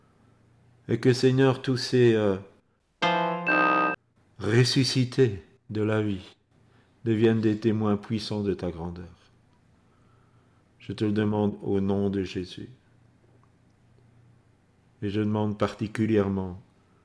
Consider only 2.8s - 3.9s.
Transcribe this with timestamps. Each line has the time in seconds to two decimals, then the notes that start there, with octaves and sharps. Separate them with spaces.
3.02 E3 F3 C5
3.47 C2 D#4 G6 E7